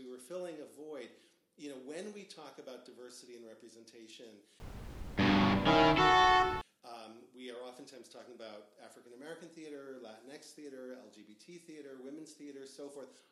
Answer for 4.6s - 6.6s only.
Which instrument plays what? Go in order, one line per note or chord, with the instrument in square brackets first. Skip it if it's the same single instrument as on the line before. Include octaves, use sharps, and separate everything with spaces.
[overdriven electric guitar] G2 B2
[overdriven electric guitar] D#3 [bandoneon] C#4 E4
[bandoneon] F#4 [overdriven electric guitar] A4